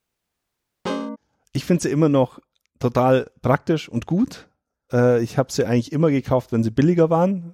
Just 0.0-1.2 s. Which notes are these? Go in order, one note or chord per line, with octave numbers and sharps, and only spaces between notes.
F#3 A3 C#4 G#4 C5